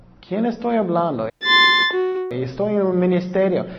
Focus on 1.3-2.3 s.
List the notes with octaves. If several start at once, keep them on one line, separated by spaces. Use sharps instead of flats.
C6 A6
F#4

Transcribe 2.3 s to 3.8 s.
Y estoy en un ministerio.